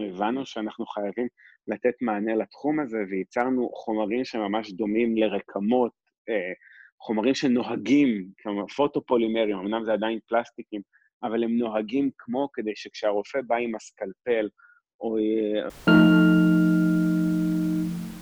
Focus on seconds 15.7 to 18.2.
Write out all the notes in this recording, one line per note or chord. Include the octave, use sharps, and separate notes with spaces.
F3 A3 D#4 F6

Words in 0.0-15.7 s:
הבנו שאנחנו חייבים לתת מענה לתחום הזה, וייצרנו חומרים שממש דומים לרקמות, אה, חומרים שנוהגים, כמו פוטופולימרים, אמנם זה עדיין פלסטיקים, אבל הם נוהגים כמו כדי שכשהרופא בא עם ה scalpel או אה,